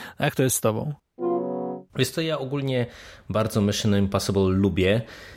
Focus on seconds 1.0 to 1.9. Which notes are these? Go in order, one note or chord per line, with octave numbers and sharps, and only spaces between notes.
C#3 F#3 B3 F4